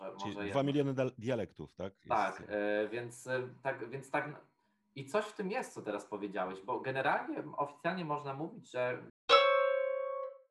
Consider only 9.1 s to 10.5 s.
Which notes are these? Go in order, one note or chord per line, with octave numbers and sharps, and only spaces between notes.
C5 C#5 E6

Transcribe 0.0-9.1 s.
Czyli może dwa jednak. miliony dal- dialektów, tak? Jest- Tak, e, więc e, tak, więc tak. I coś w tym jest, co teraz powiedziałeś, bo generalnie oficjalnie można mówić, że w